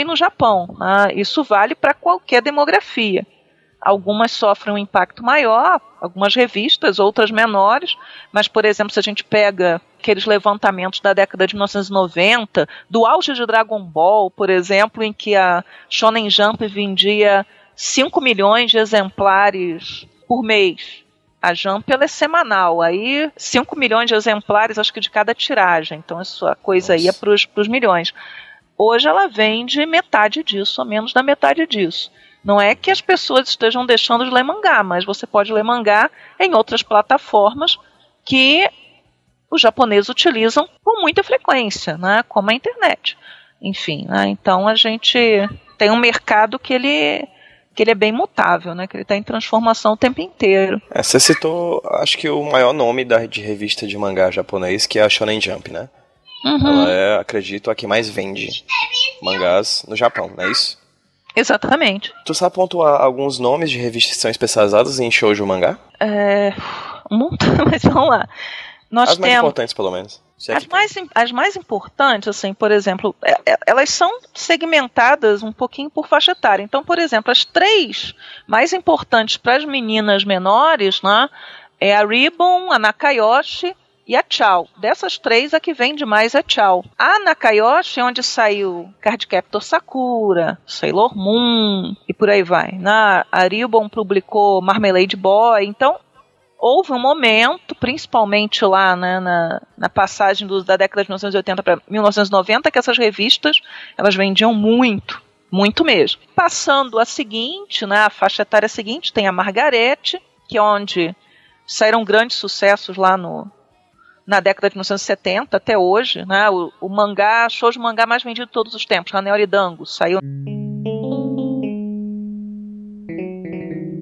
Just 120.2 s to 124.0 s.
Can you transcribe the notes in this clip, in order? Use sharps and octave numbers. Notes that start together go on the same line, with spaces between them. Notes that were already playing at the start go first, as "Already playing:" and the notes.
Already playing: C#3
G#3
A3
C4
C#4
C4
G#3
E3
F#3
E3
F#3
E3
D#3